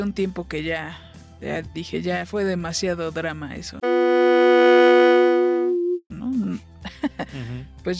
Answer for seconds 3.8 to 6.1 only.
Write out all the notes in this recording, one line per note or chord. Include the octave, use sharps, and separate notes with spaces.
B3 F4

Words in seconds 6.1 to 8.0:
¿no? Pues